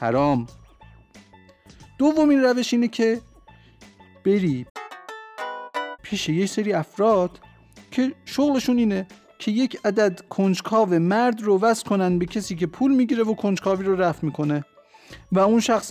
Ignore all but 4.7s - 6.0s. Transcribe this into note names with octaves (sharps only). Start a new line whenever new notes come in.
F#4 G#4 A4
F3 F#4
A4
G#3 C4 F#4 B4
D4 E4 B4 F#5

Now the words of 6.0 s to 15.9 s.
پیش یه سری افراد که شغلشون اینه که یک عدد کنجکاو مرد رو وصل کنن به کسی که پول می‌گیره و کنجکاوی رو رفت می‌کنه. و اون شخص